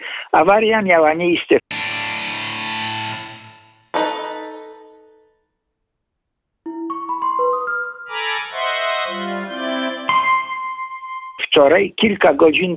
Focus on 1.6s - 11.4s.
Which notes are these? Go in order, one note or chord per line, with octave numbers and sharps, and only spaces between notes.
A2 D4
D#4 A4 B4
E4
C#6
B5
C6
B4
D#6
F6
A4 G#5 A#5 B5 D6 F6
C5 D#5 E5 F#5 C6 C#6
G3 F4
C4 E4 D5 G6
C6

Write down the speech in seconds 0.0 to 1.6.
Awaria miała miejsce